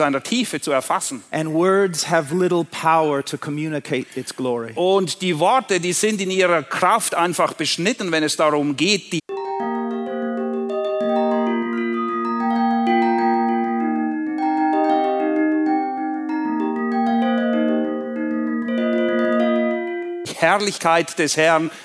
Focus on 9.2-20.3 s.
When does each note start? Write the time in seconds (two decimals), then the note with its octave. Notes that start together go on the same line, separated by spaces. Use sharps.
9.29 G4
9.37 A#5
9.45 G4 G5
9.60 A#3 F5
9.75 G4 F5
9.91 G4 F5
10.06 A#3 C5
10.22 A#3
10.37 G4
10.54 G4
10.69 G4 D#5
10.85 G4 D#5
11.01 A#3 D#5
11.09 G5
11.16 G4 A#5
11.31 A#3 C6
11.47 F4
11.62 A#3
11.73 F4 F6
11.93 F4 D#6
12.08 A#3 D#6
12.25 A#3 A#5
12.40 A#3 G5
12.51 F5
12.56 A#3 G5
12.71 A#3 F5
12.87 F4 G5
13.02 F4 A#5
13.18 A#3 G5
13.34 A#3
13.49 F4
13.64 A#3
13.80 D#4
13.96 D#4
14.12 D#4
14.27 C4
14.38 G5
14.42 D#4 A#5
14.57 D#4 G5
14.73 G4 D#5
14.84 G5
14.89 C4 F5
15.04 G4 D#5
15.20 D#4
15.36 D#4
15.52 G4
15.66 C4 G5
15.83 C4
15.97 D#4
16.14 C4
16.29 D#4 A#5
16.45 A#3
16.60 G4
16.76 A#3
16.92 A#3 G5
17.07 A#3 F5
17.22 A#3 C5
17.38 A#3 D#5
17.53 D#4 C5
17.68 G4
17.85 A#3
18.01 A#3
18.16 D#4
18.31 A#3
18.47 A#3
18.62 A#3
18.68 C5
18.78 F4 D#5
18.93 F4
18.98 C5
19.09 A#3
19.19 D#5
19.25 A#3
19.33 D#5
19.40 F4 F5
19.56 F4
19.71 F4
19.87 F4
20.02 F4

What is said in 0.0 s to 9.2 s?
seiner Tiefe zu erfassen. And words have little power to communicate its glory. Und die Worte, die sind in ihrer Kraft einfach beschnitten, wenn es darum geht, die